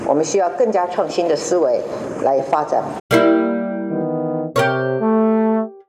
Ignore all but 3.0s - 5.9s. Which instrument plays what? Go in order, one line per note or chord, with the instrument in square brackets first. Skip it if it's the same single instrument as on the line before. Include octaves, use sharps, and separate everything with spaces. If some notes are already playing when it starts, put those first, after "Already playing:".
[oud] G3 A#3 E4
[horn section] D#3 E3 B3
[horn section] C3 [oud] G4 A#4 C#5
[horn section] A3